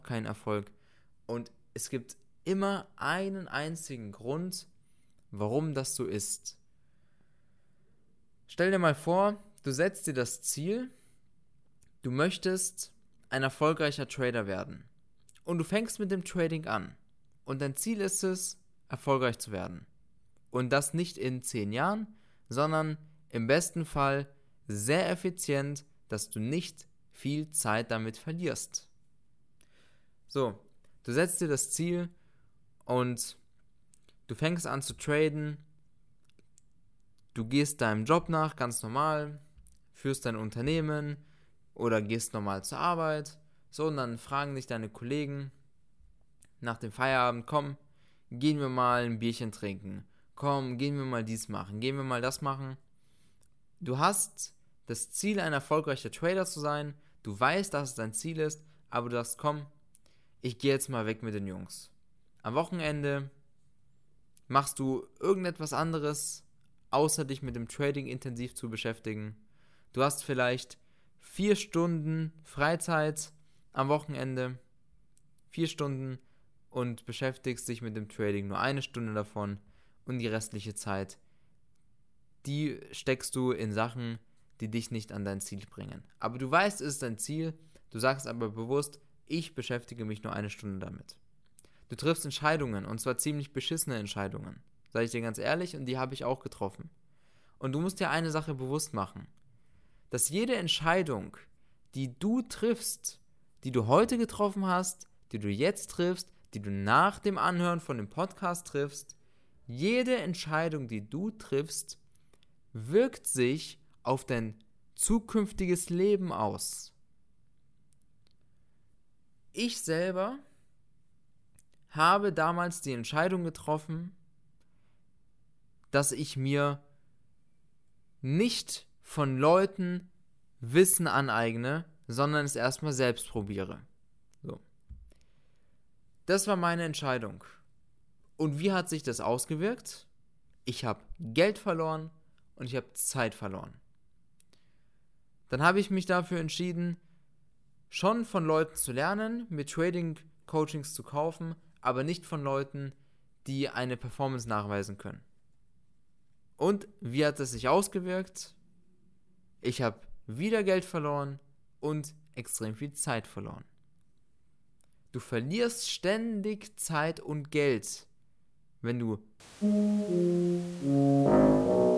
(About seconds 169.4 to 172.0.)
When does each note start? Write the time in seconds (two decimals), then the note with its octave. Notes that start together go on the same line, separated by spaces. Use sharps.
169.62 G#3
170.08 F3
170.82 C#3
171.25 G#1
171.64 B1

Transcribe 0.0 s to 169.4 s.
keinen Erfolg. Und es gibt immer einen einzigen Grund, warum das so ist. Stell dir mal vor, du setzt dir das Ziel, du möchtest ein erfolgreicher Trader werden. Und du fängst mit dem Trading an. Und dein Ziel ist es, erfolgreich zu werden. Und das nicht in 10 Jahren, sondern im besten Fall sehr effizient, dass du nicht viel Zeit damit verlierst. So, du setzt dir das Ziel und du fängst an zu traden, du gehst deinem Job nach, ganz normal, führst dein Unternehmen oder gehst normal zur Arbeit, so und dann fragen dich deine Kollegen nach dem Feierabend, komm, gehen wir mal ein Bierchen trinken, komm, gehen wir mal dies machen, gehen wir mal das machen. Du hast das Ziel, ein erfolgreicher Trader zu sein, du weißt, dass es dein Ziel ist, aber du sagst, komm, ich gehe jetzt mal weg mit den Jungs. Am Wochenende machst du irgendetwas anderes, außer dich mit dem Trading intensiv zu beschäftigen. Du hast vielleicht vier Stunden Freizeit am Wochenende, vier Stunden und beschäftigst dich mit dem Trading nur eine Stunde davon und die restliche Zeit, die steckst du in Sachen, die dich nicht an dein Ziel bringen. Aber du weißt, es ist dein Ziel, du sagst aber bewusst, ich beschäftige mich nur eine Stunde damit. Du triffst Entscheidungen und zwar ziemlich beschissene Entscheidungen. Sag ich dir ganz ehrlich und die habe ich auch getroffen. Und du musst dir eine Sache bewusst machen. Dass jede Entscheidung, die du triffst, die du heute getroffen hast, die du jetzt triffst, die du nach dem Anhören von dem Podcast triffst, jede Entscheidung, die du triffst, wirkt sich auf dein zukünftiges Leben aus. Ich selber habe damals die Entscheidung getroffen, dass ich mir nicht von Leuten Wissen aneigne, sondern es erstmal selbst probiere. So. Das war meine Entscheidung. Und wie hat sich das ausgewirkt? Ich habe Geld verloren und ich habe Zeit verloren. Dann habe ich mich dafür entschieden, schon von Leuten zu lernen, mir Trading Coachings zu kaufen, aber nicht von Leuten, die eine Performance nachweisen können. Und wie hat es sich ausgewirkt? Ich habe wieder Geld verloren und extrem viel Zeit verloren. Du verlierst ständig Zeit und Geld, wenn du